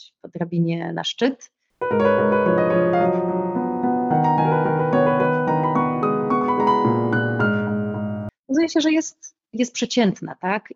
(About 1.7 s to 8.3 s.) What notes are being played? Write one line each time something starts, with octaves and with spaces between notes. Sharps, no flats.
B4
G#2 A#4
C#5
B4
G#2 A#4
B4
F3 C#5
D#5
F3 C#5
F5
F#3 D#5
F#3
B3
B3
D#3 F#5
A#5
D#3 G#5
A#4
B4
D#3 A#4
B4
B3 C#5
B4
D#3 B4
D#3 A#5
B5
B3 C#6
G#3 D#6
B3 C#6
C#6
B5
G#3 A#5
B5
A#2
A#2 F#6
G#2 F6
G#2
G#2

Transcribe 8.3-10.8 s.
okazuje się, że jest, jest przeciętna, tak?